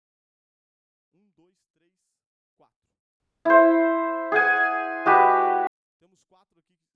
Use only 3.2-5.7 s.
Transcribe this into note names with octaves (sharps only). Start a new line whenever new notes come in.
E4 C5
G#4 F#5 G#5
G#3 F#4 G4 B4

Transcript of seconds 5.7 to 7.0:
Temos quatro aqui,